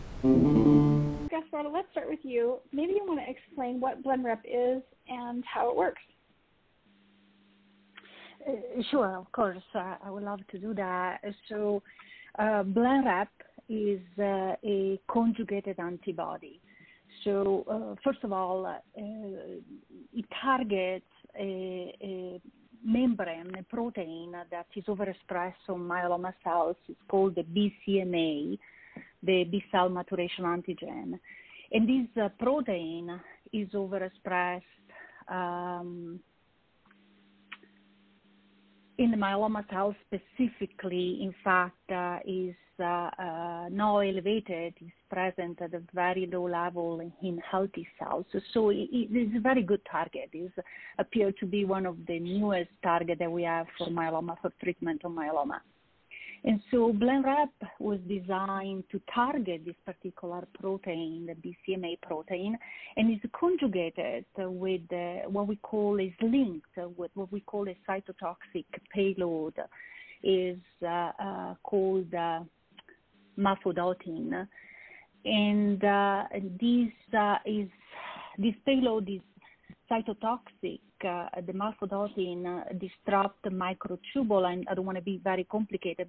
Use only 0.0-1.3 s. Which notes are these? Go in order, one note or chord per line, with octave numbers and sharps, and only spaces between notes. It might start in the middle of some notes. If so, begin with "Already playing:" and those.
C3
E2
D3
A2
D3